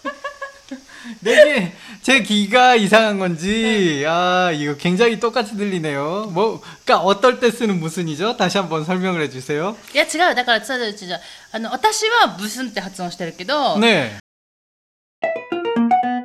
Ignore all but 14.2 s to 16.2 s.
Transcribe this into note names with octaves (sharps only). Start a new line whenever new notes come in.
E5
B4
F4
A#4
A#3
F#5
B3